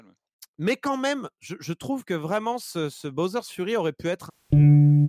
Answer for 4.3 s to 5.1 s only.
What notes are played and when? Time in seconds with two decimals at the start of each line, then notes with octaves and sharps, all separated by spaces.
4.52 D3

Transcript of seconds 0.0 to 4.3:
Euh. Mais quand même, je, je trouve que vraiment ce, ce Bowser's Fury aurait pu être